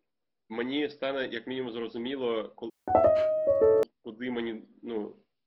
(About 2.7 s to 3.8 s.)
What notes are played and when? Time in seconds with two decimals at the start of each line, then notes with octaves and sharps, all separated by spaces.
2.88 F#5
2.95 E5
3.04 D#5
3.47 C#5
3.61 A4